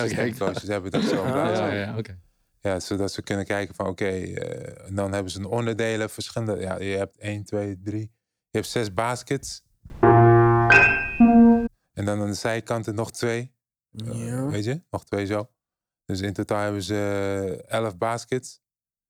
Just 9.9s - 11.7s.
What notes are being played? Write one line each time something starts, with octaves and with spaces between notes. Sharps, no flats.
A#2
G6 D#7 E7
A#3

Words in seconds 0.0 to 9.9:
assistentcoaches hebben dat zo. Ah. Ja, gedaan. ja, ja, oké. Ja, zodat ze kunnen kijken van oké, eh, dan hebben ze een onderdelen, verschillende. Ja, je hebt 1, 2, 3. Je hebt zes baskets.